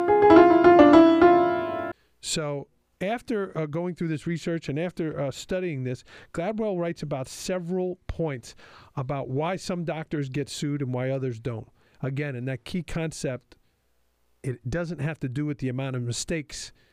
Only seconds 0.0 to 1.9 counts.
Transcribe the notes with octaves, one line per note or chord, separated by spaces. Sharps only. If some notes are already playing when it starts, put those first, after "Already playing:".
Already playing: F4
G#4
G#4
E4
F4
E4
F4
D4
E4
F4